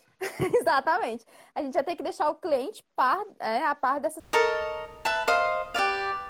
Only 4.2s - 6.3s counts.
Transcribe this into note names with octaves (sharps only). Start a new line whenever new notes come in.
A4 A#4 C#5 D#5
B4 E5 A5
C5 D#5 F5 D#6
G4 B4 D5 F5